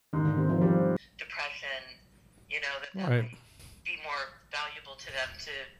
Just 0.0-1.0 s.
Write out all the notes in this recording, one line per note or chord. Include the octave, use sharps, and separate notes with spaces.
G#2 D#3
D3
D#3 C4
F3
F3 G3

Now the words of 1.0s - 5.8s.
depression, you know, that, that Right. might be more valuable to them to,